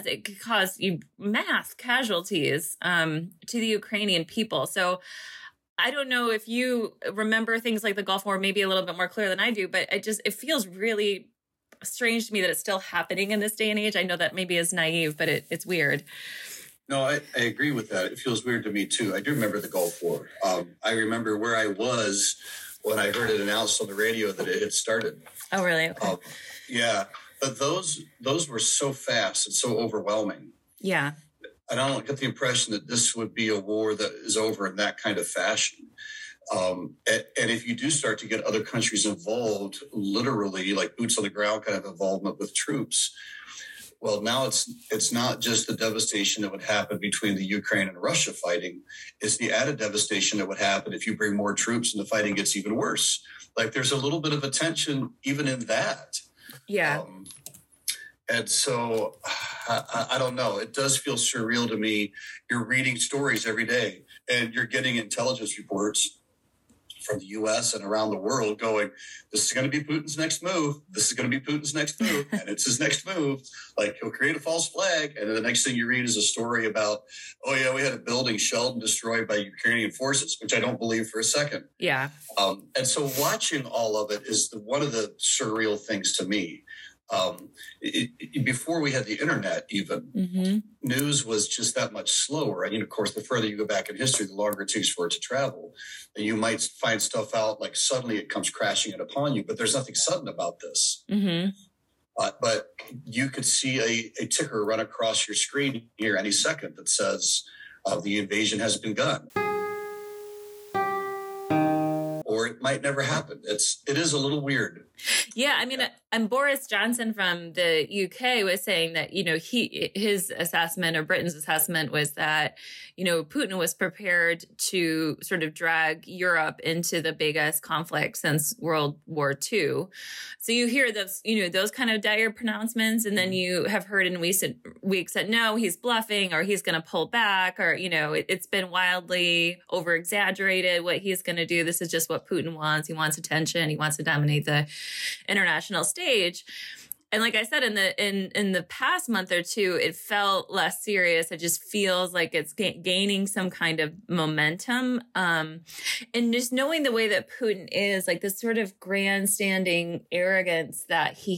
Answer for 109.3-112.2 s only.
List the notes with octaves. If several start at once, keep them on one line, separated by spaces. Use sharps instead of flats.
G#4
G4
D#3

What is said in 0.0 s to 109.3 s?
it could cause you mass casualties um, to the Ukrainian people. So I don't know if you remember things like the Gulf War maybe a little bit more clear than I do, but it just it feels really strange to me that it's still happening in this day and age. I know that maybe is naive, but it, it's weird. No, I, I, agree with that. It feels weird to me too. I do remember the Gulf War. Um, I remember where I was when I heard it announced on the radio that it had started. Oh, really? Okay. Um, yeah, but those those were so fast and so overwhelming. Yeah, and I don't get the impression that this would be a war that is over in that kind of fashion. Um, and, and, if you do start to get other countries involved, literally like boots on the ground kind of involvement with troops, well, now it's it's not just the devastation that would happen between the Ukraine and Russia fighting; it's the added devastation that would happen if you bring more troops and the fighting gets even worse. Like there's a little bit of a tension even in that. Yeah. Um, and so I, I, don't know. It does feel surreal to me. You're reading stories every day and you're getting intelligence reports from the US and around the world going, this is going to be Putin's next move. This is going to be Putin's next move. and it's his next move. Like he'll create a false flag. And then the next thing you read is a story about, oh, yeah, we had a building shelled and destroyed by Ukrainian forces, which I don't believe for a second. Yeah. Um, and so watching all of it is the, one of the surreal things to me um, it, it, before we had the internet, even mm-hmm. news was just that much slower. I mean, of course, the further you go back in history, the longer it takes for it to travel. And you might find stuff out like suddenly it comes crashing in upon you, but there's nothing sudden about this. Mm-hmm. Uh, but you could see a, a ticker run across your screen here any second that says, uh, the invasion has begun,